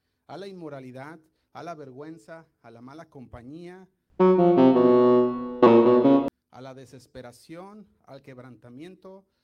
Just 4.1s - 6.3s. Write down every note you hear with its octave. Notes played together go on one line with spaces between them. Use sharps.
F#3
F3
C3
B2
B2
A#2
B2
C#3